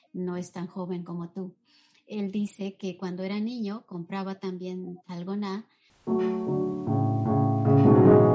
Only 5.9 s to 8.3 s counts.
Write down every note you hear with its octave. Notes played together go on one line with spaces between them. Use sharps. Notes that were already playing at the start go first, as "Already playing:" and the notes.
F#3 A3
D3 F#3
A2 C#3
A2 C#3
A2 C#3
G#2 B2
F#3
E3 G#3